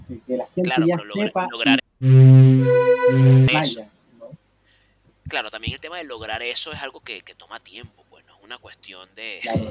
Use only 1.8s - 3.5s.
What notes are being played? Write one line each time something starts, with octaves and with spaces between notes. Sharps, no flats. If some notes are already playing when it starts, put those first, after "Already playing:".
C3
B4
C3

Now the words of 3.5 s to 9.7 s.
y vaya, ¿no? Claro, también el tema de lograr eso es algo que, que toma tiempo una cuestión de... Claro,